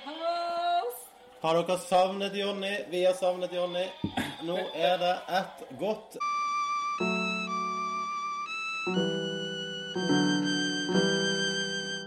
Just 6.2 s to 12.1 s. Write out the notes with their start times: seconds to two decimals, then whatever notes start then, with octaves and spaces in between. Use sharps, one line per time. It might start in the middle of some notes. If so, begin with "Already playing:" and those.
Already playing: D6
7.00 F#3 A3 E6
7.49 D6
8.48 E6
8.87 F#3
8.96 E3 G3 F#6
9.95 F#3 G6
10.02 E3
10.09 D3 F#3
10.44 G6
10.89 F#3
10.94 E3 G3 G6